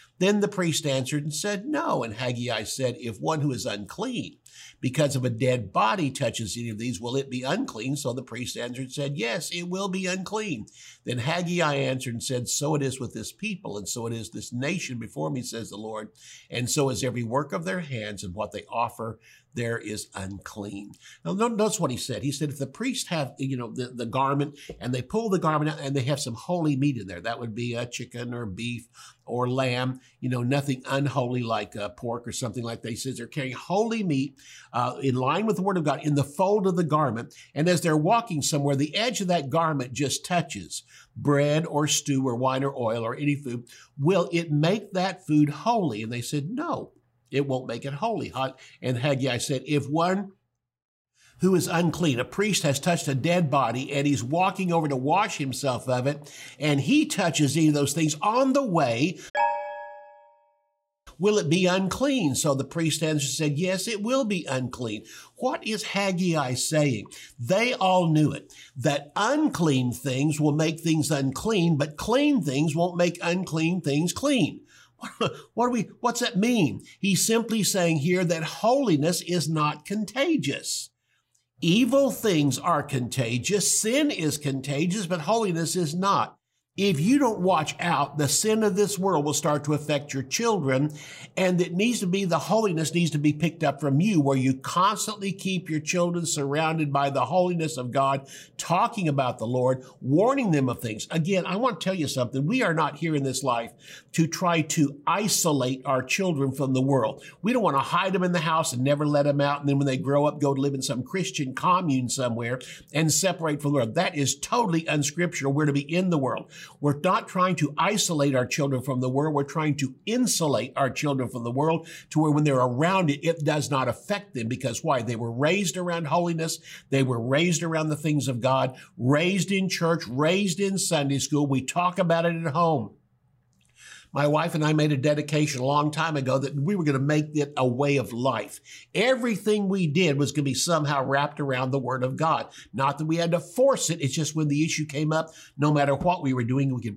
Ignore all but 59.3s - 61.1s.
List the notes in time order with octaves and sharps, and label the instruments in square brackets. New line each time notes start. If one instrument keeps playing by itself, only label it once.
[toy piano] D5 G#5 A#5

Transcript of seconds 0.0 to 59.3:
Then the priest answered and said, No. And Haggai said, If one who is unclean because if a dead body touches any of these, will it be unclean? So the priest answered and said, Yes, it will be unclean. Then Haggai answered and said, So it is with this people, and so it is this nation before me, says the Lord. And so is every work of their hands, and what they offer there is unclean. Now, notice what he said. He said, if the priest have, you know, the, the garment and they pull the garment out and they have some holy meat in there, that would be a chicken or beef or lamb, you know, nothing unholy like uh, pork or something like that. He says they're carrying holy meat uh, in line with the word of God in the fold of the garment. And as they're walking somewhere, the edge of that garment just touches bread or stew or wine or oil or any food. Will it make that food holy? And they said, no, it won't make it holy. And Haggai said, if one who is unclean. A priest has touched a dead body and he's walking over to wash himself of it and he touches any of those things on the way.